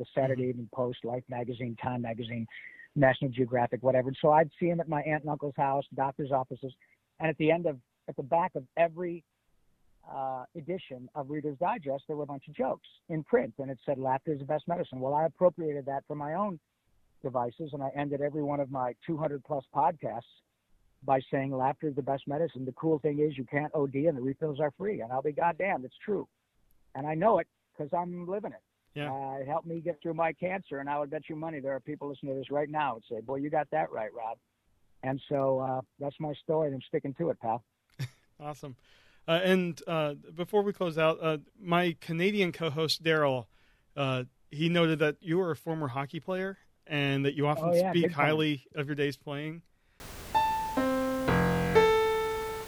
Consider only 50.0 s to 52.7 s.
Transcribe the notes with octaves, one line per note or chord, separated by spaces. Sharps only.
A5
C4
F1
A4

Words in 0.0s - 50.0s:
The Saturday Evening Post, Life magazine, Time magazine, National Geographic, whatever. So I'd see them at my aunt and uncle's house, doctor's offices, and at the end of at the back of every uh, edition of Reader's Digest, there were a bunch of jokes in print, and it said "Laughter is the best medicine." Well, I appropriated that for my own devices, and I ended every one of my 200 plus podcasts by saying "Laughter is the best medicine." The cool thing is, you can't OD, and the refills are free. And I'll be goddamned, it's true, and I know it because I'm living it. Yeah. Uh, it helped me get through my cancer, and I would bet you money there are people listening to this right now would say, "Boy, you got that right, Rob." And so uh, that's my story, and I'm sticking to it, pal. Awesome. Uh, and uh, before we close out, uh, my Canadian co-host Daryl, uh, he noted that you were a former hockey player and that you often Oh, yeah, speak big time. highly of your days playing.